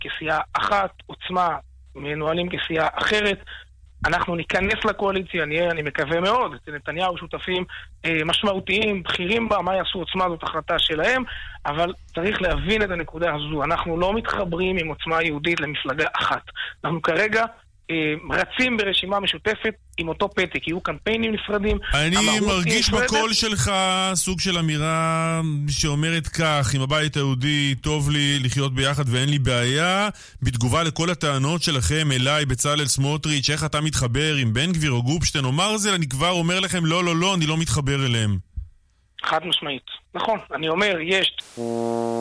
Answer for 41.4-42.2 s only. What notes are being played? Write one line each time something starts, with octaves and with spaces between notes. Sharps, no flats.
A#2